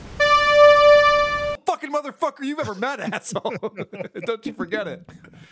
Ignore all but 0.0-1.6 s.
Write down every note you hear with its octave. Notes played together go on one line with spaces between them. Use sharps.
D5